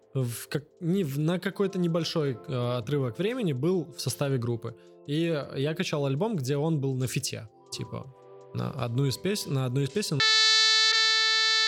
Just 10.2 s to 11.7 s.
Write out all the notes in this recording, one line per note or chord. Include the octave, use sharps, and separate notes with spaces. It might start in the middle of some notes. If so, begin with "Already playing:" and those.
Already playing: A4
A4